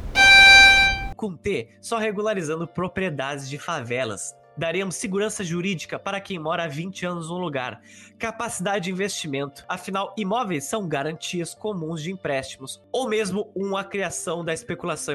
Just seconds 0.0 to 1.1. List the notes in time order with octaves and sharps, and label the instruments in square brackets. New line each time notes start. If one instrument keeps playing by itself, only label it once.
[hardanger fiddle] G5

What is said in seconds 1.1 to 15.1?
com T, só regularizando propriedades de favelas. Daríamos segurança jurídica para quem mora há 20 anos no lugar, capacidade de investimento, afinal, imóveis são garantias comuns de empréstimos, ou mesmo uma criação da especulação